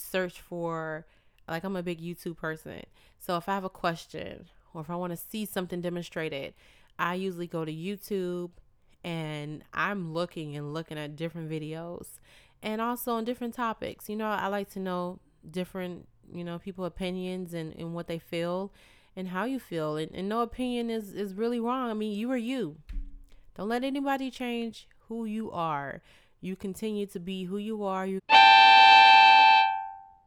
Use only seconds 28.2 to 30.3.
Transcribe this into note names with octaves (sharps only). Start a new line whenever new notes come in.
G5 A5